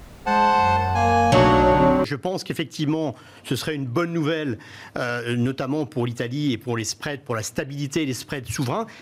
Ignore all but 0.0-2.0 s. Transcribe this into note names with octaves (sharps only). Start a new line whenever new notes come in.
G#3 C5 F#5 A5
F#2
A#3 G#5
B1 F#3 A3 D4 D#4
D3 C4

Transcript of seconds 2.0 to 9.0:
Je pense qu'effectivement, ce serait une bonne nouvelle, notamment pour l'Italie et pour les spreads, pour la stabilité des spreads souverains.